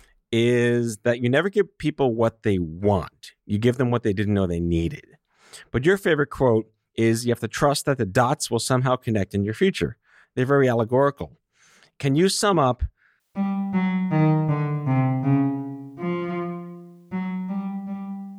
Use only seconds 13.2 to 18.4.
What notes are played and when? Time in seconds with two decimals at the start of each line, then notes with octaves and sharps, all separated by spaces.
13.36 G3
13.73 F#3
14.11 D#3
14.49 D3
14.87 C3
15.23 C#3
15.99 F3
17.12 F#3
17.49 G3
17.87 G3